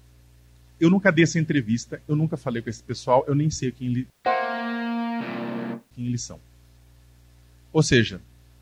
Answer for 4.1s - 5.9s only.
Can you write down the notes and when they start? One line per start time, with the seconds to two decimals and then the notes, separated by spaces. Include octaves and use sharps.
4.26 A#3 C5 E5 F#5
5.20 C2 A#2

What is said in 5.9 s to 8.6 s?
quem eles são. Ou seja,